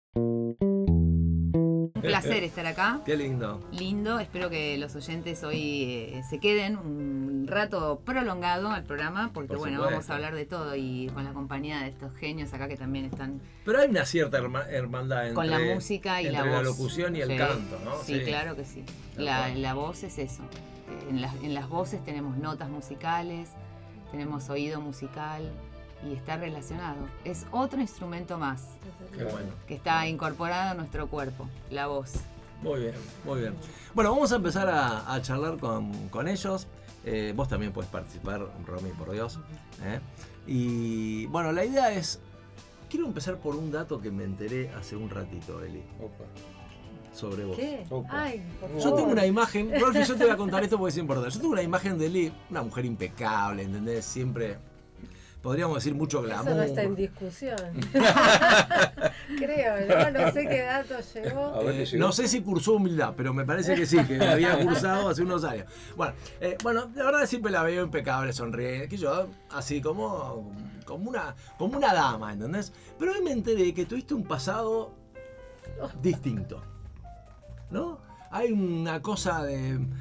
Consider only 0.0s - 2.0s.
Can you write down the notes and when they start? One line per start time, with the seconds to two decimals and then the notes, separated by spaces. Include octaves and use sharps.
0.16 A#2
0.61 G3
0.87 E2
1.54 E3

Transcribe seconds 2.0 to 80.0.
Un placer estar acá. Qué lindo. Lindo, espero que los oyentes hoy eh, se queden un rato prolongado al programa, porque Por bueno, vamos a hablar de todo y con la compañía de estos genios acá que también están Pero hay una cierta herma- hermandad entre, con la música y la voz. locución y el Sí, canto, ¿no? Sí, claro que sí. La voz es eso. En las, en las voces tenemos notas musicales, tenemos oído musical y está relacionado. Es otro instrumento más Qué bueno. que está incorporado a nuestro cuerpo, la voz. Muy bien, muy bien. Bueno, vamos a empezar a, a charlar con, con ellos. Eh, vos también puedes participar, Romy, por Dios. ¿eh? Y bueno, la idea es. Quiero empezar por un dato que me enteré hace un ratito, Eli, Opa. Sobre vos. ¿Qué? Ay, por Yo favor. tengo una imagen, Rolfi, yo te voy a contar esto porque es importante. Yo tengo una imagen de Eli, una mujer impecable, ¿entendés? Siempre, podríamos decir, mucho glamour. Eso no está en discusión. Creo, ¿no? No sé qué dato llegó. A ver, ¿le Eh, llegó? no sé si cursó humildad, pero me parece que sí, que había cursado hace unos años. Bueno, eh, bueno, la verdad siempre la veo impecable, sonríe, que yo, así como, como, una, como una dama, ¿entendés? Pero hoy me enteré que tuviste un pasado distinto, ¿no? Hay una cosa de